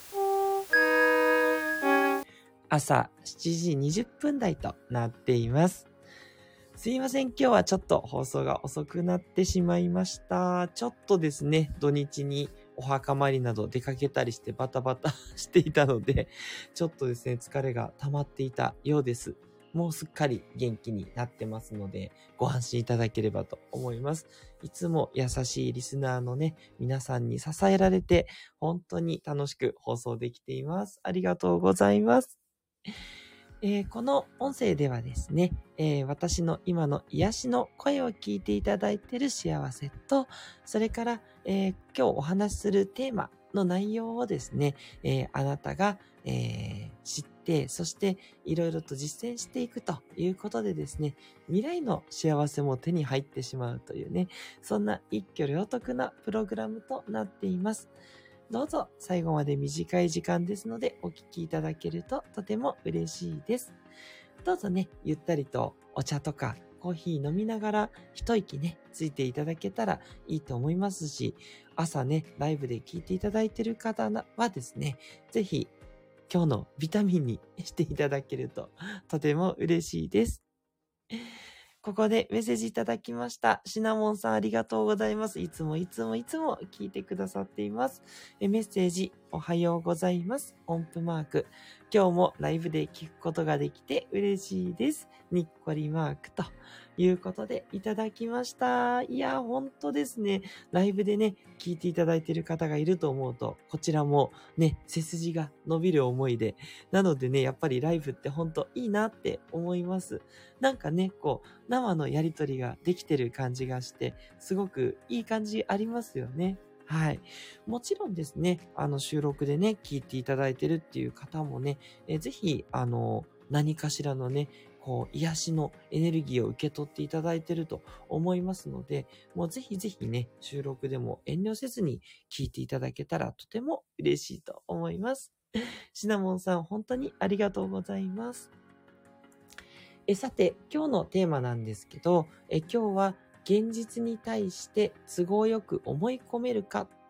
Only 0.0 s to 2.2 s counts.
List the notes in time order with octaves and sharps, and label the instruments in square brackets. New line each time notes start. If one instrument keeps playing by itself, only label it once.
[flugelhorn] G4
[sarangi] D#4 [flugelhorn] B4 [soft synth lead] G#6
[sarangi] C#4 [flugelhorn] G4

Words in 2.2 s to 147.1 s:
朝7時20分台となっています。すいません。今日はちょっと放送が遅くなってしまいました。ちょっとですね、土日にお墓参りなど出かけたりしてバタバタしていたので、ちょっとですね、疲れが溜まっていたようです。もうすっかり元気になってますので、ご安心いただければと思います。いつも優しいリスナーのね、皆さんに支えられて、本当に楽しく放送できています。ありがとうございます。えー、この音声ではですね、えー、私の今の癒しの声を聞いていただいている幸せと、それから、えー、今日お話しするテーマの内容をですね、えあなたが、え知って、そしていろいろと実践していくということでですね、未来の幸せも手に入ってしまうというね、そんな一挙両得なプログラムとなっています。どうぞ最後まで短い時間ですのでお聞きいただけるととても嬉しいです。どうぞね、ゆったりとお茶とかコーヒー飲みながら一息ね、ついていただけたらいいと思いますし、朝ね、ライブで聞いていただいている方はですね、ぜひ今日のビタミンにしていただけるととても嬉しいです。ここでメッセージいただきました。シナモンさんありがとうございます。いつもいつもいつも聞いてくださっています。えメッセージおはようございます。音符マーク。今日もライブで聞くことができて嬉しいです。にっこりマークということでいただきました。いや、本当ですね。ライブでね、聞いていただいている方がいると思うと、こちらもね、背筋が伸びる思いで。なのでね、やっぱりライブって本当いいなって思います。なんかね、こう、生のやりとりができてる感じがして、すごくいい感じありますよね。はい。もちろんですね、あの収録でね、聞いていただいてるっていう方もね、えぜひ、あの、何かしらのね、こう、癒しのエネルギーを受け取っていただいてると思いますので、もうぜひぜひね、収録でも遠慮せずに聞いていただけたらとても嬉しいと思います。シナモンさん、本当にありがとうございます。えさて、今日のテーマなんですけど、え今日は現実に対して都合よく思い込めるかっ